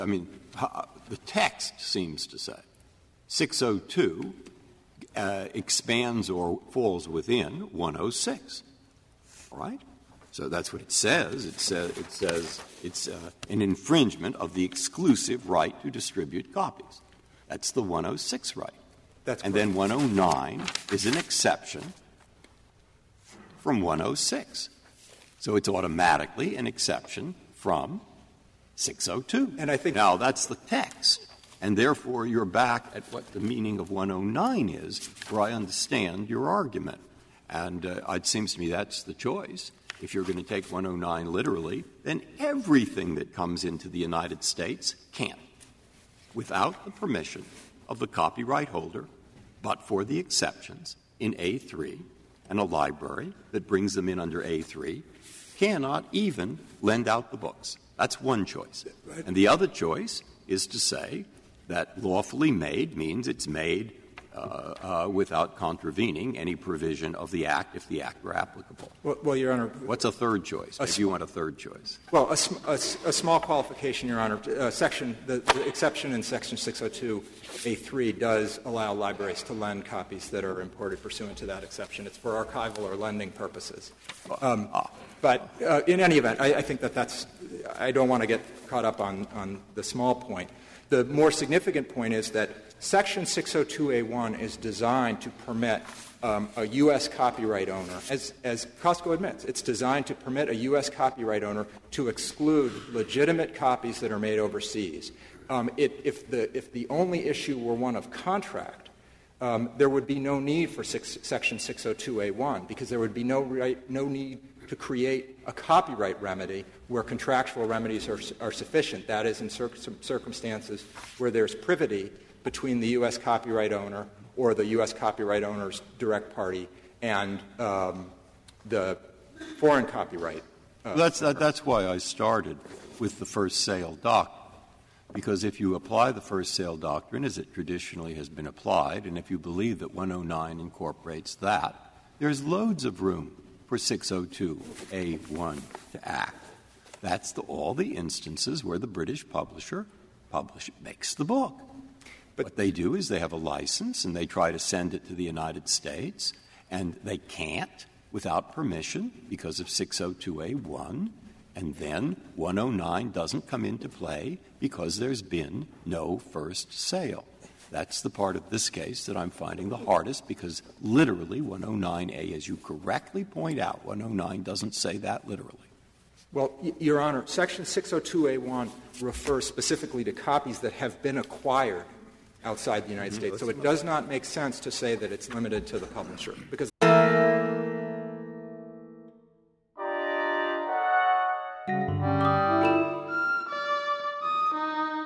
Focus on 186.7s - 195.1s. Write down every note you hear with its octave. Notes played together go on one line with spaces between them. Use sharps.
E3 A3 A#3
D4 F4 G4 D5 D#5 A#5
A4 C#5 D#5 F#5
C#3 G3 F#4 F#5 A#6
G2 D3
G3 C#4
D6 D#6
E4
F4 A4 G5 B5 E7
F6
D5
D#6
D#4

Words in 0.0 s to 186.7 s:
I mean, the text seems to say 602 uh, expands or falls within 106. All right. So that's what it says. It says it says it's uh, an infringement of the exclusive right to distribute copies. That's the 106 right. That's and then 109 is an exception from 106. So it's automatically an exception from 602. And I think- now that's the text. And therefore, you're back at what the meaning of 109 is, where I understand your argument. And uh, it seems to me that's the choice. If you're going to take 109 literally, then everything that comes into the United States can't, without the permission of the copyright holder, but for the exceptions in A3 and a library that brings them in under A3 cannot even lend out the books. That's one choice. And the other choice is to say that lawfully made means it's made without contravening any provision of the Act if the Act were applicable. Well, Your Honor, What's a third choice? If you want a third choice. Well, a, sm- a s- a small qualification, Your Honor. Uh, section, the, exception in Section 602A3 does allow libraries to lend copies that are imported pursuant to that exception. It's for archival or lending purposes. Um, but uh, in any event, I, I think that that's— I don't want to get caught up on, on the small point. The more significant point is that Section 602A1 is designed to permit um, a U.S. copyright owner, as, as Costco admits, it's designed to permit a U.S. copyright owner to exclude legitimate copies that are made overseas. Um, it, if, the, if the only issue were one of contract, um, there would be no need for six, Section 602A1 because there would be no, right, no need to create a copyright remedy where contractual remedies are, are sufficient. That is, in cir- circumstances where there's privity between the U.S. copyright owner or the U.S. copyright owner's direct party and um, the foreign copyright. Uh, That's, that, that's why I started with the first sale doctrine. Because if you apply the first sale doctrine as it traditionally has been applied, and if you believe that 109 incorporates that, there's loads of room for 602A1 to act. That's the, all the instances where the British publisher publish, makes the book. But what they do is they have a license and they try to send it to the United States, and they can't without permission because of 602A1, and then 109 doesn't come into play because there's been no first sale. That's the part of this case that I'm finding the hardest because literally 109A, as you correctly point out, 109 doesn't say that literally. Well, y- Your Honor, Section 602A1 refers specifically to copies that have been acquired outside the United States. So it does not make sense to say that it's limited to the publisher, because